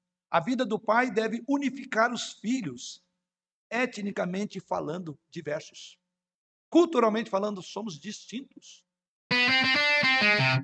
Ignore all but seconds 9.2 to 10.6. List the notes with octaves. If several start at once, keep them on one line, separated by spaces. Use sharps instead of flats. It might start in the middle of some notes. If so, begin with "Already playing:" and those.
B3
C4
C4
D4
C4
G#3
C3